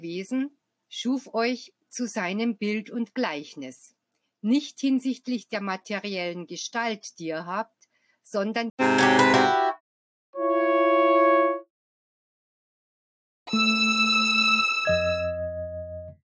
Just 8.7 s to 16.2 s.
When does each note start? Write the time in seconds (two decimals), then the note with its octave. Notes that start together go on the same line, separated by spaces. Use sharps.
8.80 G#2 C3 C4
8.98 C#4 F#4 G4
9.19 B4
9.34 E4 F#4 G4
10.35 E4 F4 C#5
13.53 A3 E6
14.85 F2 D#5 G#6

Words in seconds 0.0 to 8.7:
Wesen, schuf euch zu seinem Bild und Gleichnis, nicht hinsichtlich der materiellen Gestalt, die ihr habt, sondern